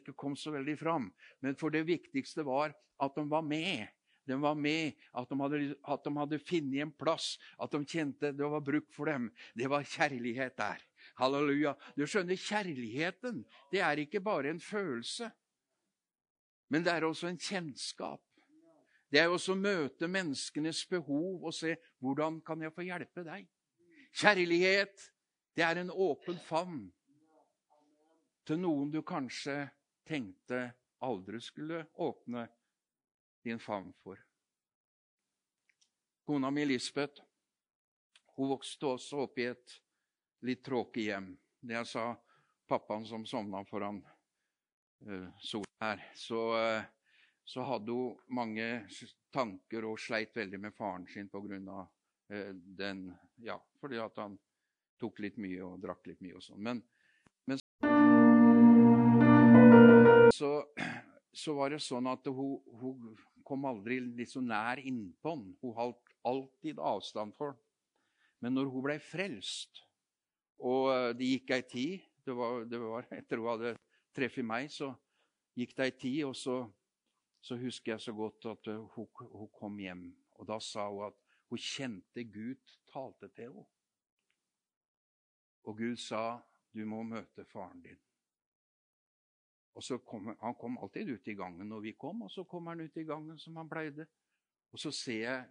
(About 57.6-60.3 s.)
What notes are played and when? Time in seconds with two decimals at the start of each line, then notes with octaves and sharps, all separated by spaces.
57.83 B2 A#3 D4
59.21 D4
59.37 D4
59.54 B4
59.72 A#4
59.89 B4
60.05 A#4